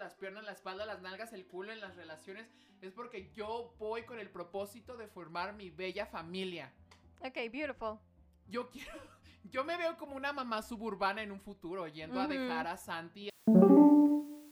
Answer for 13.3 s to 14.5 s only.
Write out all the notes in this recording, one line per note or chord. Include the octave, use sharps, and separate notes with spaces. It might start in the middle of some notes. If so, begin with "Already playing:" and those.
A3
F#3
G4
C#4
D4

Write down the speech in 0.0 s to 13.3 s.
las piernas, la espalda, las nalgas, el culo en las relaciones, es porque yo voy con el propósito de formar mi bella familia. Ok, beautiful. Yo quiero, yo me veo como una mamá suburbana en un futuro, yendo a dejar a Santi